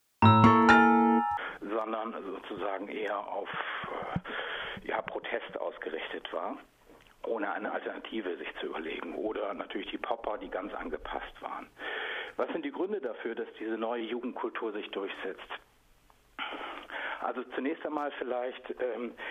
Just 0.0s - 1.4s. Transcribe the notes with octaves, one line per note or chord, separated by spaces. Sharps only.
A2 A#5 E6
A#3 E4 A4 C#6
G#5 F6 A6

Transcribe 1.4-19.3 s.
sondern sozusagen eher auf äh, ja, Protest ausgerichtet war ohne eine Alternative sich zu überlegen. Oder natürlich die Popper, die ganz angepasst waren. Was sind die Gründe dafür, dass diese neue Jugendkultur sich durchsetzt? Also zunächst einmal vielleicht, ähm,